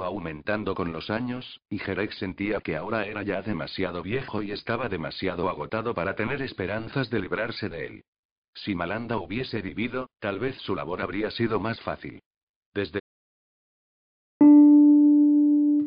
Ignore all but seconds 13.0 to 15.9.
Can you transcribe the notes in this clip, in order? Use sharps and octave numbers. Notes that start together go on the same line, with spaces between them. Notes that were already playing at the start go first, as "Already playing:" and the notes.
D4